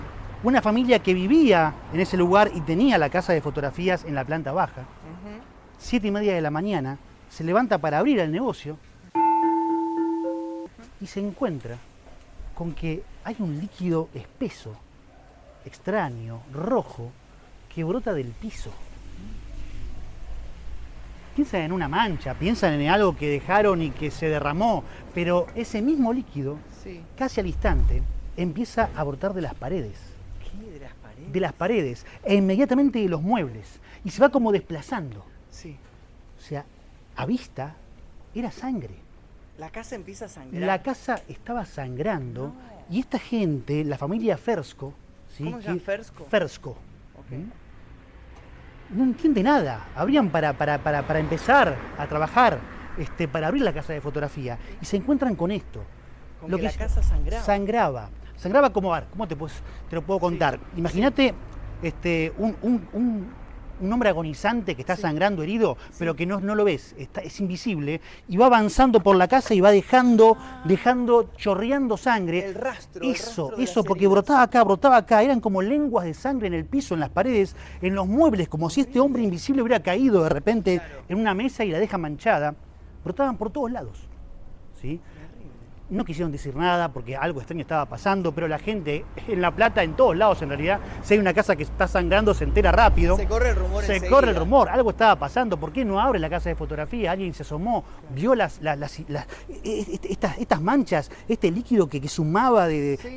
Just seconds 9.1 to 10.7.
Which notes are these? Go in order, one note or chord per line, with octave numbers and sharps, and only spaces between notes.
E4 A5
E4
E4
E4
C5